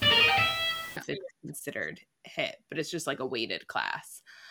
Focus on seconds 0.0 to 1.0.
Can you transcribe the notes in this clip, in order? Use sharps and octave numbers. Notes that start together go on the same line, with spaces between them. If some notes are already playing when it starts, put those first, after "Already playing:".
D5
A#4
D#5
G5
E5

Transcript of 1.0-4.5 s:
if it's considered HIIT, but it's just like a weighted class.